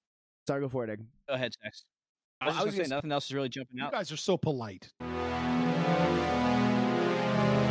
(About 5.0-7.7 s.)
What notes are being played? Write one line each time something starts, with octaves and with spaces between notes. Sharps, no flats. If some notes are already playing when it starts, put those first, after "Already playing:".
Already playing: E2 B2 B3
F5 A5
E2 D3 F3 B3 E5 G#5
D5 F5
B2 G#3 B3 D5 F5
C3 F3 G#3 E5 G#5
D5 F5
E2 C3 E3 G#3 D5